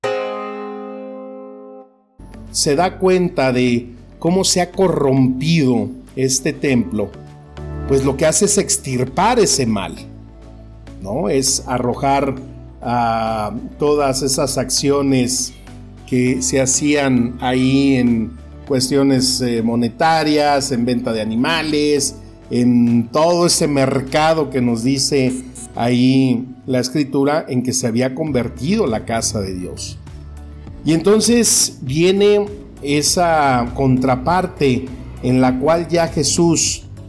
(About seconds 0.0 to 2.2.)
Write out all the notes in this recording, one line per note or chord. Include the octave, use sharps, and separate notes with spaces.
G#3 C4 G#4 F#5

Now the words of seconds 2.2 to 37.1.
se da cuenta de cómo se ha corrompido este templo, pues lo que hace es extirpar ese mal, ¿no? Es arrojar a todas esas acciones que se hacían ahí en cuestiones eh, monetarias, en venta de animales, en todo ese mercado que nos dice ahí la escritura en que se había convertido la casa de Dios. Y entonces viene esa contraparte en la cual ya Jesús,